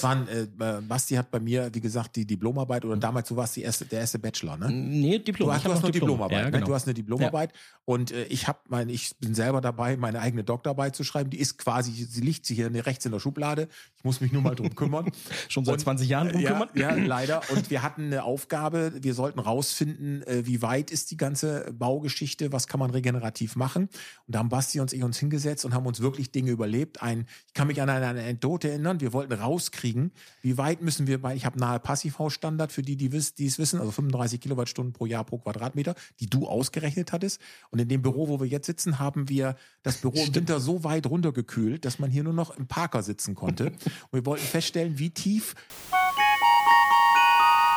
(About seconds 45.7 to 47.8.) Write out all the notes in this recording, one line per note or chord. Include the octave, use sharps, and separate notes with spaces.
F#5 C#6
G#5 A#6 C#7 F#7
G#5 A#5
A#5 C#6 A#6
A#5 C#6
F#6 D#7 F#7
D#6